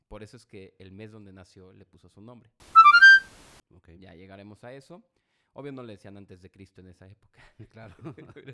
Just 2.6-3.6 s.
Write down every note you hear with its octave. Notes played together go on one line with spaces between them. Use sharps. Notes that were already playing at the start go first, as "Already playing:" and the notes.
E6
D6
F6
G6